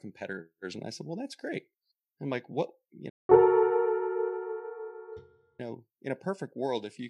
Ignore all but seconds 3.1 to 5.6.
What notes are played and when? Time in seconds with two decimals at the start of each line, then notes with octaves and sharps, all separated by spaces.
3.29 F#4 A4 A#4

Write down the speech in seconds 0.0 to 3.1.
competitors. And I said, well, that's great. I'm like, what, you